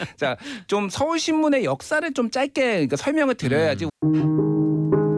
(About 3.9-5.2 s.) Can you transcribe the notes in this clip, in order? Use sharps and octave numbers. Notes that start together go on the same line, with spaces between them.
D#3
D#3
G#3
D#4
D#3
G#3